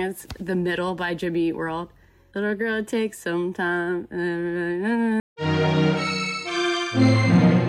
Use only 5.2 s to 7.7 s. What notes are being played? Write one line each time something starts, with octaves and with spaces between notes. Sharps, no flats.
F#2 D#3 A#4
E6 C#7
F4 D6 G6
A2 C4 C7
F#2 B2 D#3 F3